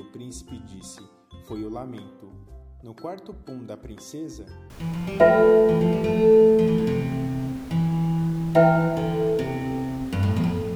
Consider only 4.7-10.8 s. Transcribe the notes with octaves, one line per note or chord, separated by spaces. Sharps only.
E3
F3
G3
A3 F4 B4 E5 G5
E3
F3
G3
A3
F3
E3
D3
C3
E3
E3 E4 B4 E5 G5
D3
C3
G2
A2
E2
F2